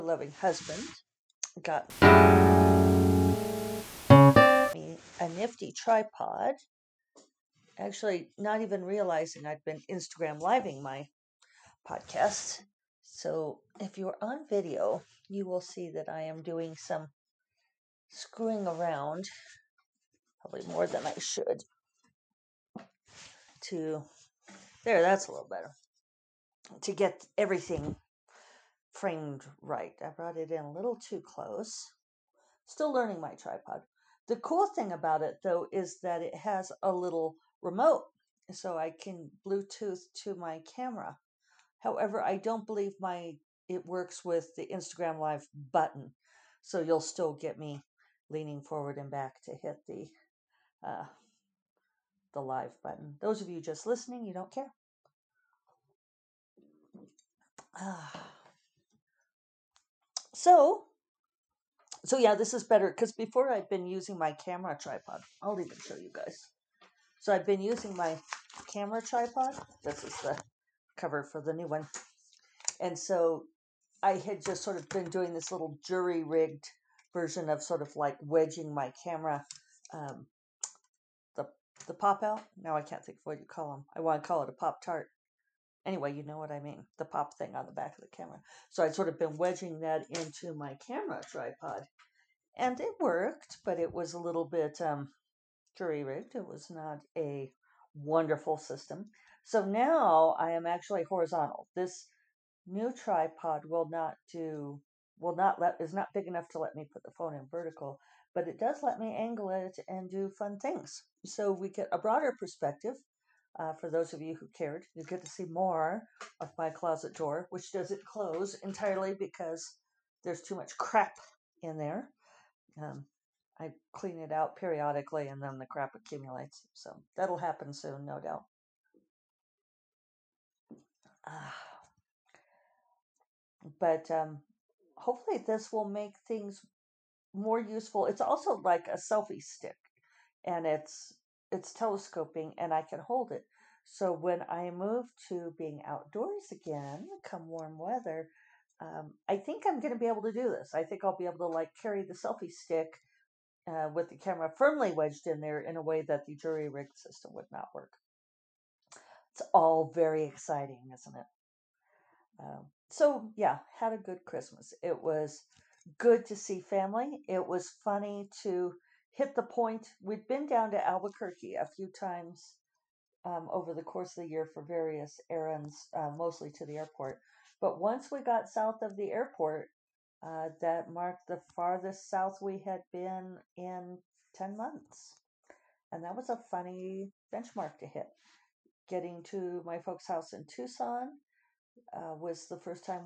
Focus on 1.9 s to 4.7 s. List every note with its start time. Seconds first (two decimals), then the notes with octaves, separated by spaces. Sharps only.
2.02 F#2 A2 G3 G#3
4.10 C#3
4.36 C4 D5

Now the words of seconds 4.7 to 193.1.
me a nifty tripod. Actually, not even realizing I'd been Instagram living my podcast. So, if you're on video, you will see that I am doing some screwing around, probably more than I should, to there, that's a little better, to get everything framed right. I brought it in a little too close. Still learning my tripod. The cool thing about it, though, is that it has a little remote, so I can Bluetooth to my camera. However, I don't believe my it works with the Instagram Live button, so you'll still get me leaning forward and back to hit the uh, the live button. Those of you just listening, you don't care. Ah. So, so yeah, this is better because before I've been using my camera tripod. I'll even show you guys. So I've been using my camera tripod. This is the cover for the new one. And so I had just sort of been doing this little jury rigged version of sort of like wedging my camera, um, the the pop out. Now I can't think of what you call them. I want to call it a pop tart. Anyway, you know what I mean. The pop thing on the back of the camera. So I'd sort of been wedging that into my camera tripod. And it worked, but it was a little bit um, jury rigged. It was not a wonderful system. So now I am actually horizontal. This new tripod will not do will not let is not big enough to let me put the phone in vertical, but it does let me angle it and do fun things. So we get a broader perspective. Uh, for those of you who cared, you get to see more of my closet door, which doesn't close entirely because there's too much crap in there. Um, I clean it out periodically and then the crap accumulates. So that'll happen soon, no doubt. Ah, but um, hopefully, this will make things more useful. It's also like a selfie stick and it's it's telescoping and I can hold it. So when I move to being outdoors again, come warm weather, um, I think I'm going to be able to do this. I think I'll be able to like carry the selfie stick uh, with the camera firmly wedged in there in a way that the jury rig system would not work. It's all very exciting, isn't it? Um, so yeah, had a good Christmas. It was good to see family. It was funny to hit the point. We'd been down to Albuquerque a few times um, over the course of the year for various errands, uh, mostly to the airport. But once we got south of the airport, uh, that marked the farthest south we had been in 10 months. And that was a funny benchmark to hit. Getting to my folks' house in Tucson uh, was the first time